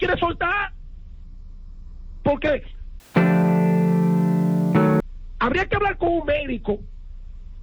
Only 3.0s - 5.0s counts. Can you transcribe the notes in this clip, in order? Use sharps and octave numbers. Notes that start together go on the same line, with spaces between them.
D3 F3 A3 D4 G4
D#3 F#3 A3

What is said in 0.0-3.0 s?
quiere soltar. Porque